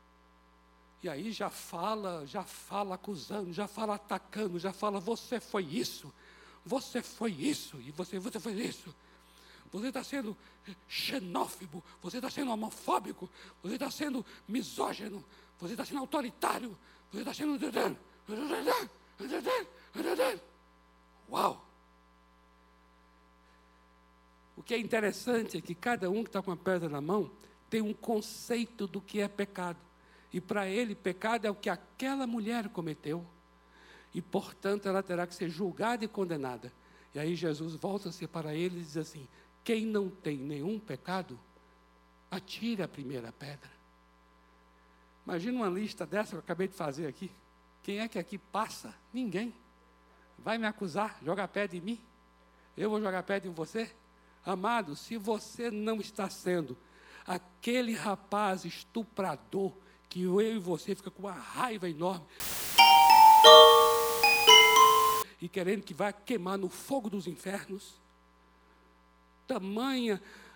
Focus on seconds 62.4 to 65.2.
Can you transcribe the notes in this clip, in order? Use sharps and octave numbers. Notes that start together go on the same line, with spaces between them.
G5 A#5 G7
A5
A#4 D#5 C#6 D6
G#5
A4 B5 C7
C6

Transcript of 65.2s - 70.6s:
e querendo que vá queimar no fogo dos infernos. Tamanha